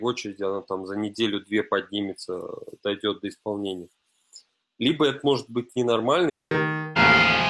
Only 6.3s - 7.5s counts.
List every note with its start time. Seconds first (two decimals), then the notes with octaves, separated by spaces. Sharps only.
6.51 D#3
6.96 A1 D#2 F3 G#4 F5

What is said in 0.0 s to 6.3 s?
в очереди она там за неделю-две поднимется, дойдет до исполнения. Либо это может быть ненормально,